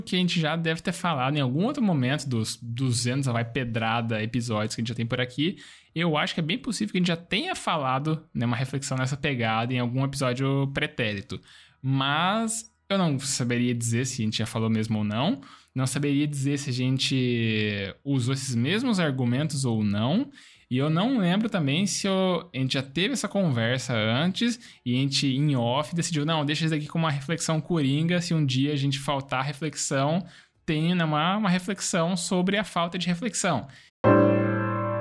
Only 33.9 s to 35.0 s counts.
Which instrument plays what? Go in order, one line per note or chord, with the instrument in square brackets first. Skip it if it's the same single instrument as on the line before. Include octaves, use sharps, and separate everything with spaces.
[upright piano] A2 G3 D4 C5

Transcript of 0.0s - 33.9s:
que a gente já deve ter falado em algum outro momento dos 200, vai pedrada episódios que a gente já tem por aqui. Eu acho que é bem possível que a gente já tenha falado né, uma reflexão nessa pegada em algum episódio pretérito. Mas eu não saberia dizer se a gente já falou mesmo ou não. Não saberia dizer se a gente usou esses mesmos argumentos ou não. E eu não lembro também se eu, a gente já teve essa conversa antes e a gente, em off, decidiu, não, deixa isso aqui como uma reflexão coringa. Se um dia a gente faltar reflexão, tem né, uma, uma reflexão sobre a falta de reflexão.